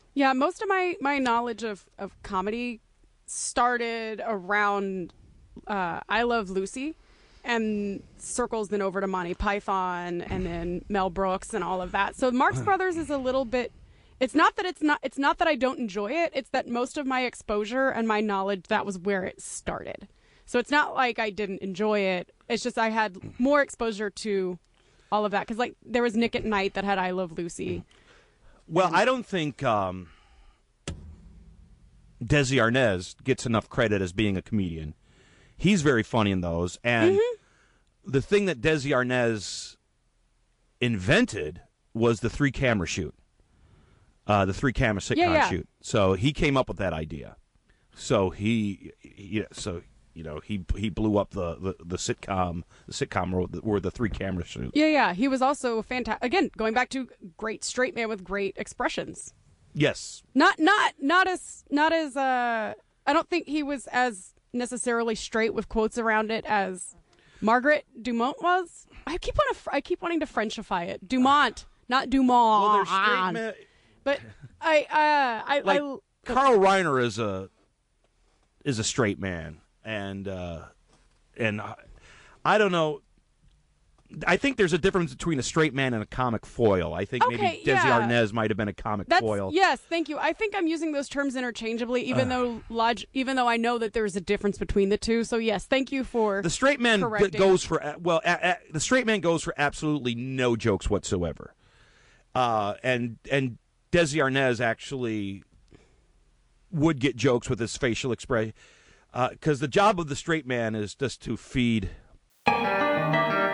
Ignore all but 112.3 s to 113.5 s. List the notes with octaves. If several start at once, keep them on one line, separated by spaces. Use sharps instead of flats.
A#3 G#5
G3
D4
D#3
A#3 E5
G3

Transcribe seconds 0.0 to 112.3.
Yeah, most of my my knowledge of of comedy started around uh, I Love Lucy, and circles then over to Monty Python, and then Mel Brooks and all of that. So Marx Brothers is a little bit. It's not that it's not. It's not that I don't enjoy it. It's that most of my exposure and my knowledge that was where it started. So it's not like I didn't enjoy it. It's just I had more exposure to all of that because like there was Nick at Night that had I Love Lucy. Well, I don't think um, Desi Arnaz gets enough credit as being a comedian. He's very funny in those, and the thing that Desi Arnaz invented was the three camera shoot, uh, the three camera sitcom Yeah, yeah. shoot. So he came up with that idea. So he, yeah, so you know, he he blew up the the, the sitcom, the sitcom or the, or the three camera shoot. Yeah, yeah. He was also fantastic. Again, going back to great straight man with great expressions. Yes, Not not not as not as uh I don't think he was as necessarily straight with quotes around it as Margaret Dumont was. I keep wanting to, I keep wanting to Frenchify it. Dumont, not Dumont. well, straight men. But I uh I like I Carl Reiner is a is a straight man, and uh, and I- I don't know. I think there's a difference between a straight man and a comic foil. I think Okay, maybe Desi yeah. Arnaz might have been a comic That's foil. yes, thank you. I think I'm using those terms interchangeably, even though log- even though I know that there's a difference between the two. So yes, thank you for The straight man Correcting. goes for well, a, a, the straight man goes for absolutely no jokes whatsoever. Uh, and and Desi Arnaz actually would get jokes with his facial expression because the job of the straight man is just to feed